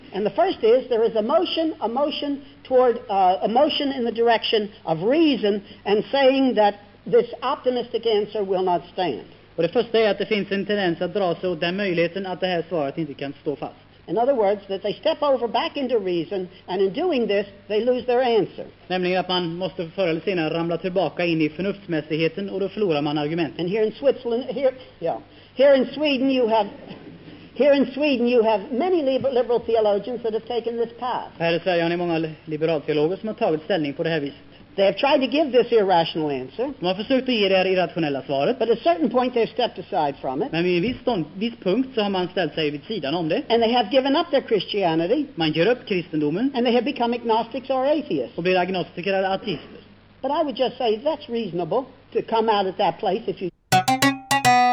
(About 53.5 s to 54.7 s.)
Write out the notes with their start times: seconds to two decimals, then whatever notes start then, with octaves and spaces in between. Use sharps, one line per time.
53.72 F#3
53.88 C4
54.02 C#4
54.31 C#4
54.45 B3